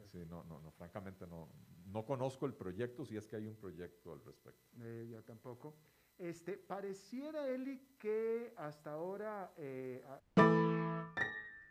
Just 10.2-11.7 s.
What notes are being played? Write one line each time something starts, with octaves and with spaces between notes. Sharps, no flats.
E3 A3 B5 D6 A6
A6 A#6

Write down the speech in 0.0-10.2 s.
sí, no, no, no, francamente no, no conozco el proyecto, si es que hay un proyecto al respecto. Eh, yo tampoco. Este, pareciera, Eli, que hasta ahora eh,